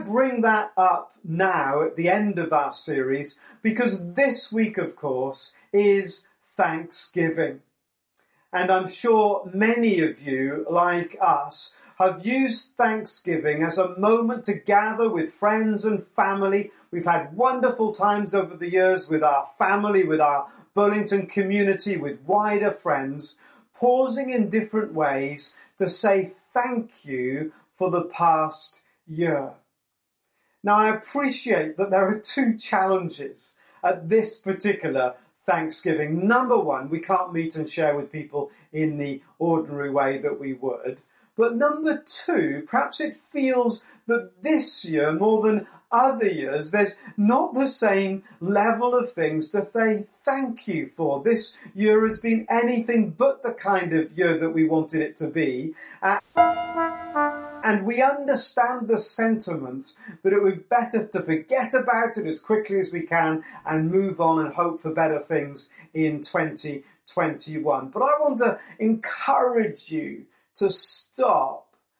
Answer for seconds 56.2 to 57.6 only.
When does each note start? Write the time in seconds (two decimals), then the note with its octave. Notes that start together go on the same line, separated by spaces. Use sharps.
56.37 E4 F5
56.75 E4
57.15 D4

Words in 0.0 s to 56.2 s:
bring that up now at the end of our series because this week, of course, is Thanksgiving. And I'm sure many of you, like us, have used Thanksgiving as a moment to gather with friends and family. We've had wonderful times over the years with our family, with our Burlington community, with wider friends, pausing in different ways to say thank you for the past year. Now I appreciate that there are two challenges at this particular Thanksgiving. Number one, we can't meet and share with people in the ordinary way that we would. But number two, perhaps it feels that this year, more than other years, there's not the same level of things to say thank you for. This year has been anything but the kind of year that we wanted it to be. Uh,